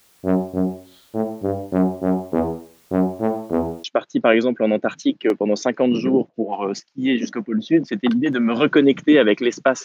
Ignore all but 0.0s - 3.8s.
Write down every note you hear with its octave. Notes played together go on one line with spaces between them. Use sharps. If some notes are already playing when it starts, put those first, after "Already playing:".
F#2
F#2
A2
G2
F#2
F#2
E2
F#2
A2
E2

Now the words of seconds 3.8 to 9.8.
suis parti, par exemple, en Antarctique pendant 50 jours pour skier jusqu'au pôle Sud, c'était l'idée de me reconnecter avec l'espace